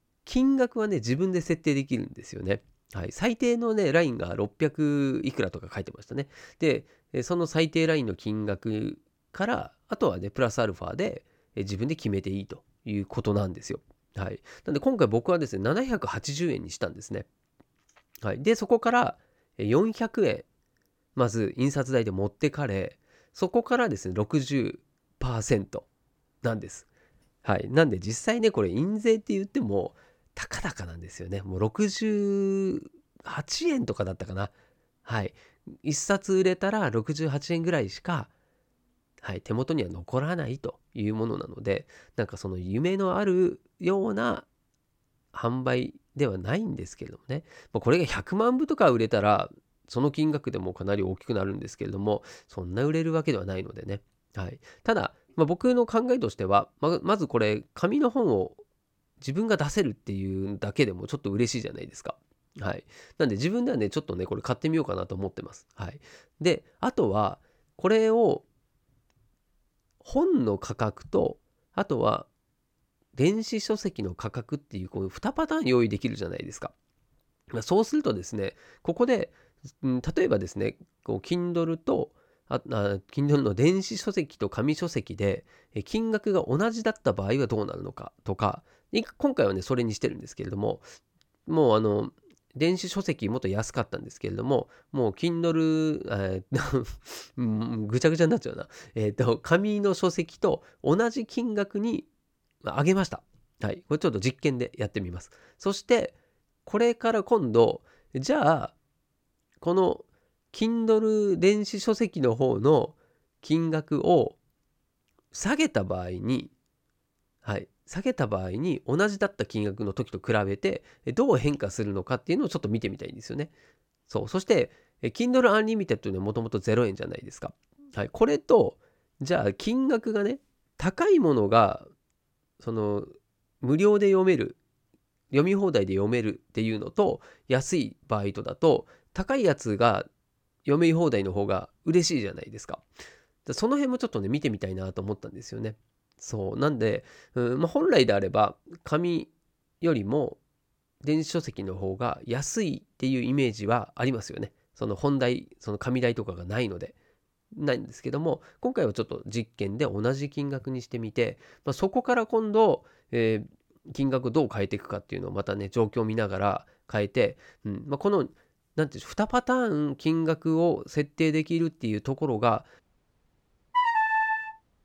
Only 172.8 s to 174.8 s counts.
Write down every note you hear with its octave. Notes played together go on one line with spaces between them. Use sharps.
B5
A#5
A5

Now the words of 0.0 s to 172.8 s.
金額はね、自分で設定できるんですよね。はい。最低のね、ラインが600いくらとか書いてましたね。で、その最低ラインの金額から、あとはね、プラスアルファで自分で決めていいということなんですよ。はい。なんで今回僕はですね、780円にしたんですね。はい。で、そこから 400円、まず印刷代で持ってかれ、そこからですね、60% なんです。はい。なんで実際ね、これ印税って言っても、たかだかなんですよね。もう68 円とかだったかな。はい。1冊売れたら68円ぐらいしか、はい、手元には残らないというものなので、なんかその夢のあるような販売ではないんですけれどもね。これが100万部とか売れたら、その金額でもかなり大きくなるんですけれども、そんな売れるわけではないのでね。はい。ただ、まあ、僕の考えとしては、ままずこれ、紙の本を自分が出せるっていうだけでもちょっと嬉しいじゃないですか。はい。なんで自分ではね、ちょっとね、これ買ってみようかなと思ってます。はい。で、あとは、これを本の価格と、あとは 電子書籍の価格っていう、この2パターン用意できるじゃないですか。そうするとですね、ここで、例えばですね、こう Kindle と、あ、あ Kindle の電子書籍と紙書籍で、金額が同じだった場合はどうなるのかとか、今回はね、それにしてるんですけれども、もうあの、電子書籍もっと安かったんですけれども、もう Kindle、えー、 ぐちゃぐちゃになっちゃうな。えっ、ー、と、紙の書籍と同じ金額に上げました。はい。これちょっと実験でやってみます。そして、これから今度、じゃあ、この Kindle 電子書籍の方の 金額を下げた場合に、はい。下げた場合に同じだった金額の時と比べてどう変化するのかっていうのをちょっと見てみたいんですよね。そう。そして、Kindle Unlimited というのはもともと0円じゃないですか。はい。これと、じゃあ金額がね、高いものが、その、無料で読める、読み放題で読めるっていうのと、安い場合とだと、高いやつが読み放題の方が嬉しいじゃないですか。その辺もちょっとね、見てみたいなと思ったんですよね。そう。なんで、うんまあ、本来であれば、紙よりも電子書籍の方が安いっていうイメージはありますよね。その本題、その紙代とかがないので。ないんですけども、今回はちょっと実験で同じ金額にしてみて、まあ、そこから今度、えー、金額どう変えていくかっていうのをまたね、状況を見ながら変えて、うんまあ、この、なんていう2パターン金額を設定できるっていうところが、